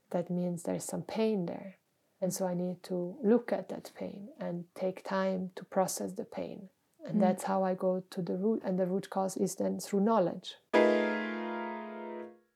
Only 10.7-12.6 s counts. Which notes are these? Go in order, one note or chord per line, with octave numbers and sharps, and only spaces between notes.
A3 D#4 F4 G#4 A#4 B4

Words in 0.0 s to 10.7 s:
That means there's some pain there. And so I need to look at that pain and take time to process the pain. And mm. that's how I go to the root. And the root cause is then through knowledge,